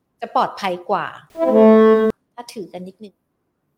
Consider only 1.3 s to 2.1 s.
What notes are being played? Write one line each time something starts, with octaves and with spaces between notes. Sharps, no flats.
E4
C4
A3